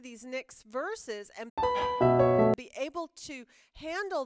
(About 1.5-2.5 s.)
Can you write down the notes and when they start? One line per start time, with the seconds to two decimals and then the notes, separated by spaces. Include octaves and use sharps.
1.58 A5
1.62 B4 B5
1.82 B5
2.00 B2 E5
2.19 C#5
2.38 A3 E5